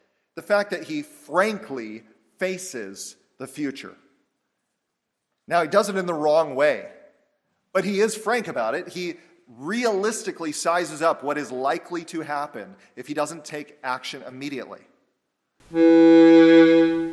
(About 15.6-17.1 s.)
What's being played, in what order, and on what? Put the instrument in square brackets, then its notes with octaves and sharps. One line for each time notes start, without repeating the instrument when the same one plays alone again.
[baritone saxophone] E3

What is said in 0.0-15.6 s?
the fact that he frankly faces the future. Now, he does it in the wrong way, but he is frank about it. He realistically sizes up what is likely to happen if he doesn't take action immediately.